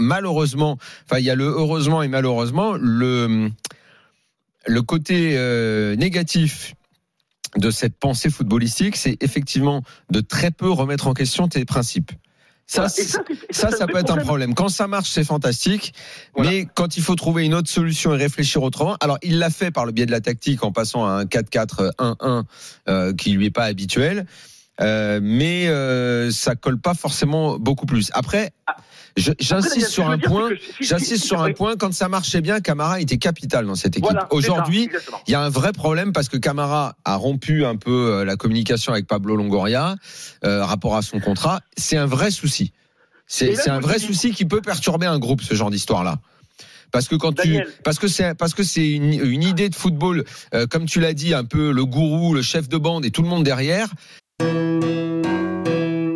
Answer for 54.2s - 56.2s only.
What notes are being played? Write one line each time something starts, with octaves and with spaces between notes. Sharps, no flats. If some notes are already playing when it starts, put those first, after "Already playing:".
E3
E3
F#2
E3